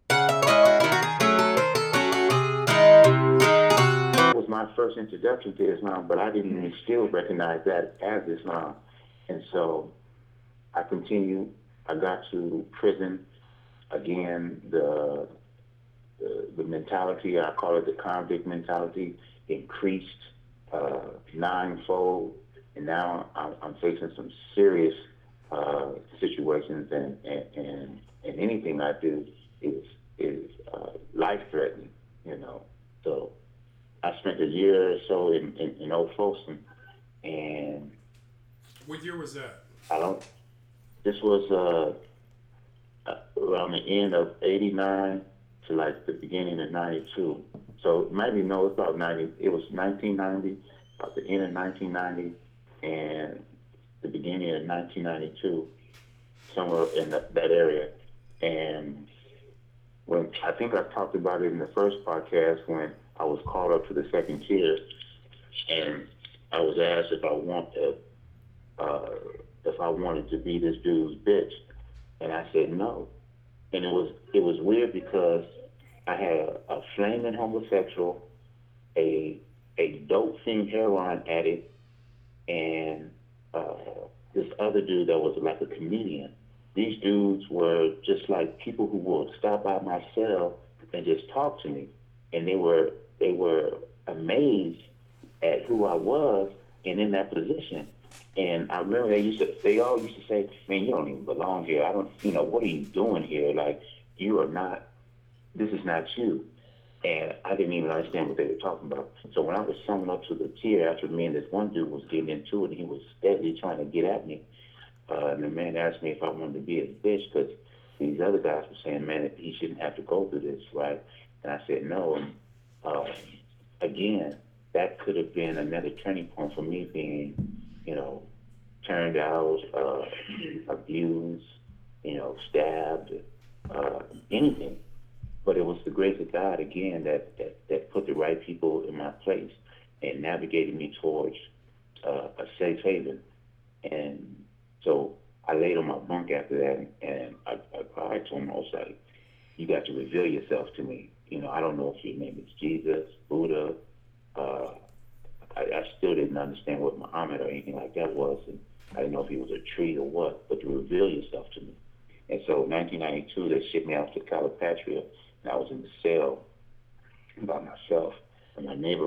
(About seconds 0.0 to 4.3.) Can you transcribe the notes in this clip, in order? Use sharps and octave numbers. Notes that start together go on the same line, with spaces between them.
C#3 F#5
E5
C#5
G#3 C#4 E4 D#5
F#4
D#3 E4
F#4
G#4
F#3 A3 C#4 G#4
A4
D#3 C5
A4
F#3 A3 C#4 F#4
F#4
C3 G#4
D#3 G#3 D#4 E4
C3
D#3 G#3 D#4
G#4
C3 F#4
E3 C4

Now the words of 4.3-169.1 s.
was my first introduction to Islam. But I didn't even still recognize that as Islam, and so I continued. I got to prison again. The the, the mentality, I call it the convict mentality, increased uh, ninefold, and now I'm, I'm facing some serious uh, situations, and, and and and anything I do is is uh, life threatening, you know. So I spent a year or so in in, in Old Folsom, and What year was that? I don't. This was uh, uh, around the end of '89 to like the beginning of '92. So maybe no, it's about '90. It was 1990, about the end of 1990, and the beginning of 1992, somewhere in that, that area. And when I think I talked about it in the first podcast when I was called up to the second tier, and I was asked if I want to, uh, if I wanted to be this dude's bitch, and I said no. And it was it was weird because I had a, a flaming homosexual, a a dope fiend heroin addict, and uh, this other dude that was like a comedian. These dudes were just like people who would stop by my cell and just talk to me, and they were they were amazed at who I was and in that position. And I remember they used to they all used to say, "Man, you don't even belong here. I don't, you know, what are you doing here? Like, you are not. This is not you." And I didn't even understand what they were talking about. So when I was summing up to the tier after me and this one dude was getting into it, and he was steadily trying to get at me. Uh, and the man asked me if I wanted to be his bitch because these other guys were saying, man, he shouldn't have to go through this, right? And I said no. And uh, again, that could have been another turning point for me being, you know, turned out, uh, abused, you know, stabbed, uh, anything. But it was the grace of God again that, that, that put the right people in my place and navigated me towards uh, a safe haven. And so I laid on my bunk after that, and I, I cried to him. I was like, "You got to reveal yourself to me. You know, I don't know if your name is Jesus, Buddha. Uh, I, I still didn't understand what Muhammad or anything like that was, and I didn't know if he was a tree or what. But to reveal yourself to me. And so, 1992, they shipped me out to Calipatria, and I was in the cell about myself. And my neighbor